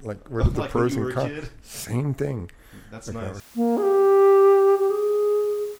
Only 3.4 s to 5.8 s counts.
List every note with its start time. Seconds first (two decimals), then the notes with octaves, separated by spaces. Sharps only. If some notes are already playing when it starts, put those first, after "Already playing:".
3.56 A#3
3.77 G#4
3.83 G4
4.79 G4
4.90 G#4